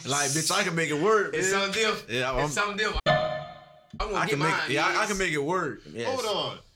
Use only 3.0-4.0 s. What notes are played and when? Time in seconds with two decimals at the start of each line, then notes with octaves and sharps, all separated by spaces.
3.07 D5 D#5 F5 F#5 A5 C6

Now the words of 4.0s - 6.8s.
I'm gonna I get can make, mine. yeah, I, I can make it work. Yes. Hold on,